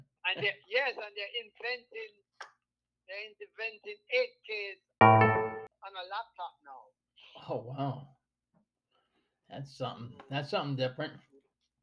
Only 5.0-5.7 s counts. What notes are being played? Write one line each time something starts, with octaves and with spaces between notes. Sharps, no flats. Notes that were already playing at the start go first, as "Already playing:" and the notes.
A2 A#4
A4